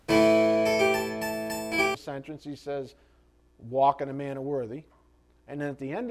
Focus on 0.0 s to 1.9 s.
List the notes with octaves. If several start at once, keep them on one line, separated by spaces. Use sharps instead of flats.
A2 E3 A3 E4
A4
G4
A5
A5
A5
E4
G4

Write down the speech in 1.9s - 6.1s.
sentence, he says, Walk in a manner worthy. And then at the end